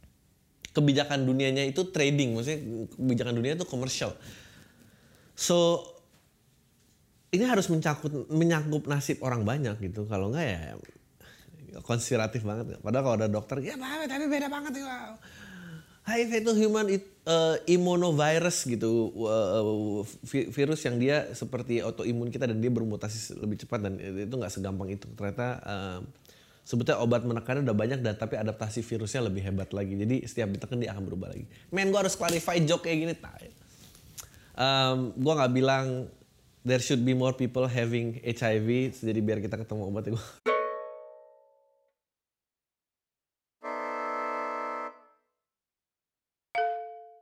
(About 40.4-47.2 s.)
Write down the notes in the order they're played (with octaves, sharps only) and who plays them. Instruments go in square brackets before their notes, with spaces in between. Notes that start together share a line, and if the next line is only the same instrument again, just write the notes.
[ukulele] A4 B4 C#5 D#5
[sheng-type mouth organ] B3 D#4 A4 C5 D5 E5
[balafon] A4 F5